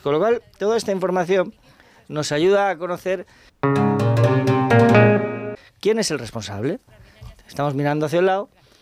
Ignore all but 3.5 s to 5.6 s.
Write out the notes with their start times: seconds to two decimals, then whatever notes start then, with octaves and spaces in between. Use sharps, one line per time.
3.63 C#3
3.76 G#2
3.99 A#2
4.17 A#2
4.24 C3
4.47 C3
4.70 A#2 A#3
4.79 C3
4.89 A#2
4.95 G#3